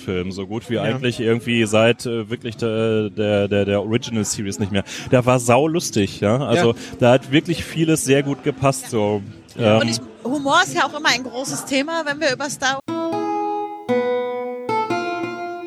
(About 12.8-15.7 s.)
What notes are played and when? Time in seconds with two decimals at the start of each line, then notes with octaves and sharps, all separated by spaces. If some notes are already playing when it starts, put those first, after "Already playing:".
12.88 E4
13.12 G#4
13.89 B3
14.69 A4
14.90 F4
15.23 F4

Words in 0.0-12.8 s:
Film. So gut wie eigentlich irgendwie seit äh, wirklich der, der, der, der Original Series nicht mehr. Der war sau lustig, ja. Also Ja. da hat wirklich vieles sehr gut gepasst. So. Ähm, Und ich, Humor ist ja auch immer ein großes Thema, wenn wir über Star